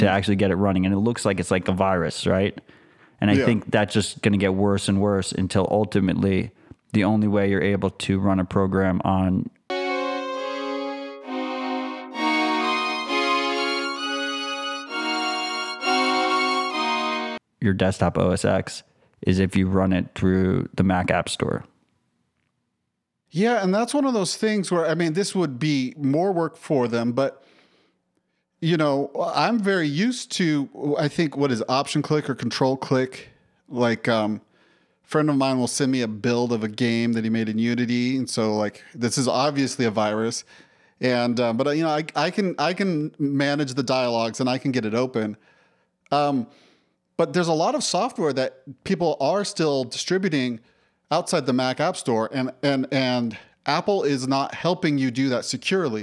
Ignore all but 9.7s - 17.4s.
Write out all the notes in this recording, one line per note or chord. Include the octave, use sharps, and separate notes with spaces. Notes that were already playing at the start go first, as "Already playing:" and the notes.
Already playing: C#4 F#4
C5
C#4 G#4
C4 D#4 F#4
A#3 D#4 F#4 A#5 C#6
C6 D#6
C#4 F4 G#4 C6 D#6
C#6 F6
C#4 G#4 D#6 F#6
A#3 D#4 F#4 C#6 F6
C4 D#4 F#4 C#6 F6
C#6 F6
A#3 D#4 F#4 C6 D#6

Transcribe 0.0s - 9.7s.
to actually get it running, and it looks like it's like a virus, right? And I yeah. think that's just going to get worse and worse until ultimately the only way you're able to run a program on